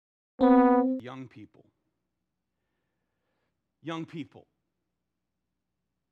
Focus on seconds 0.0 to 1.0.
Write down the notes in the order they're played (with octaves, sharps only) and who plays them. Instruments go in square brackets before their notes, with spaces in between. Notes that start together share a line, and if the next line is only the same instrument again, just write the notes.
[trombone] B3 [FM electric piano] C4